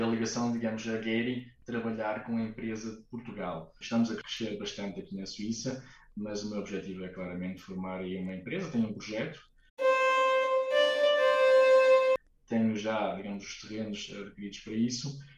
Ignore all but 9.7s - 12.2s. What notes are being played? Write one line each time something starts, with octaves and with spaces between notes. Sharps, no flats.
C5
D5
C5